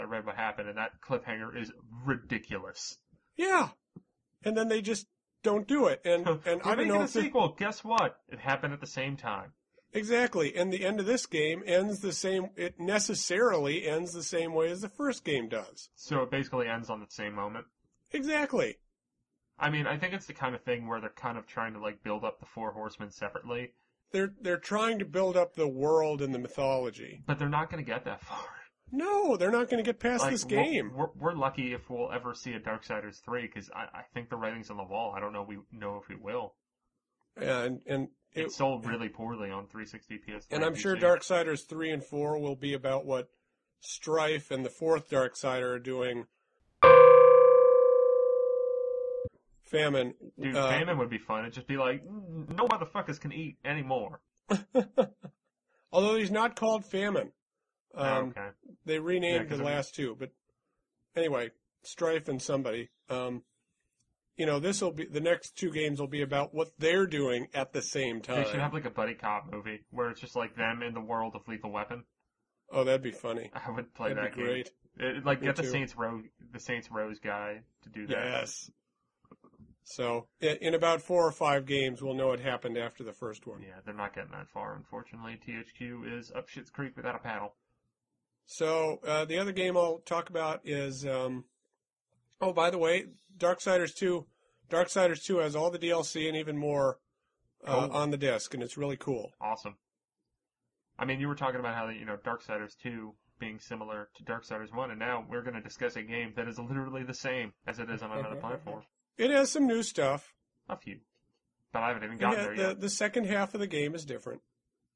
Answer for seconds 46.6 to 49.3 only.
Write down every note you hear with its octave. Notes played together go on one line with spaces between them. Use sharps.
B4 C5 D6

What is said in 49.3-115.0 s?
Famine. Dude, uh, Famine would be fun. It'd just be like, "Mm, no motherfuckers can eat anymore. Although he's not called Famine. Um, okay. They renamed Yeah, the last two, but anyway, Strife and somebody. Um, you know, this will be the next two games will be about what they're doing at the same time. They should have like a buddy cop movie where it's just like them in the world of Lethal Weapon. oh, that'd be funny. I would play That'd that be game. great. It, like Me get the too. Saints Row, the Saints Row's guy to do that. Yes. So in, in about four or five games, we'll know what happened after the first one. Yeah, they're not getting that far, unfortunately. THQ is up shit's creek without a paddle. So uh, the other game I'll talk about is um, oh by the way, Darksiders two. Darksiders two has all the DLC and even more uh, Cool. on the disc, and it's really cool. Awesome. I mean, you were talking about how, you know, Darksiders 2 being similar to Darksiders 1, and now we're going to discuss a game that is literally the same as it is on another platform. It has some new stuff. A few. But I haven't even gotten Yeah, there the yet. the second half of the game is different.